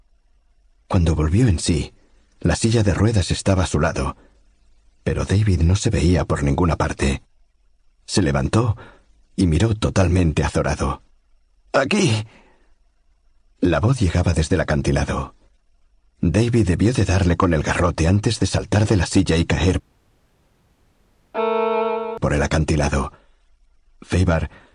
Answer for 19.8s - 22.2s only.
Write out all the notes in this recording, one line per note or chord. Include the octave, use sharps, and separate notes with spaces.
A3 A#4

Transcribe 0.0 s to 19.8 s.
Cuando volvió en sí, la silla de ruedas estaba a su lado, pero David no se veía por ninguna parte. Se levantó y miró totalmente azorado. Aquí. La voz llegaba desde el acantilado. David debió de darle con el garrote antes de saltar de la silla y caer